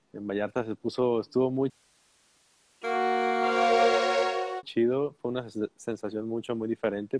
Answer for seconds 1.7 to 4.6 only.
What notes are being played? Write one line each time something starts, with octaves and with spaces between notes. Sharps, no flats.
A#3 F#4
A#4 C5 C#5 F5